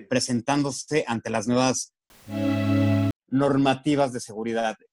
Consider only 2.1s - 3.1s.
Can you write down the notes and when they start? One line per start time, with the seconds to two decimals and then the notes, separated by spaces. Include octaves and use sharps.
2.26 G#2 C#4 E5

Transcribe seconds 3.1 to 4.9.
normativas de seguridad.